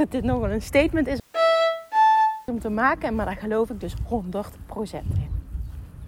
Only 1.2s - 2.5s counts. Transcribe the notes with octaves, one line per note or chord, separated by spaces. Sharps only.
E5
A5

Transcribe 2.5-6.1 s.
om te maken, maar daar geloof ik dus 100% in.